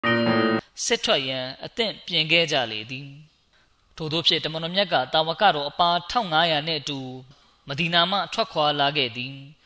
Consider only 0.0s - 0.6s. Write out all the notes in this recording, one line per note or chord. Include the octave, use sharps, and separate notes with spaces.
A#2 D#6 A#6 D7 G7
A2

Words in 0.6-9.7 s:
စစ်ထွက်ရန်အသင့်ပြင်ခဲ့ကြလေသည် ထို့သောဖြင့်တမန်တော်မြတ်ကတာဝကတော်အပါ1500နှင့်အတူ မဒီနာမှထွက်ခွာလာခဲ့သည်